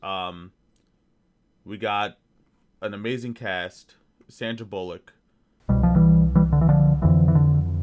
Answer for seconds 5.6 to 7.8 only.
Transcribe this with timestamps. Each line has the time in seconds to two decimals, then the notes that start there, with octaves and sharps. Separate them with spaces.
5.69 C2 B2 G3
5.83 F3
5.96 E3 G3
6.35 E3 G3
6.53 D3
6.61 E3
6.69 D3 F3
7.02 F2 D3 E3
7.28 E3
7.35 D3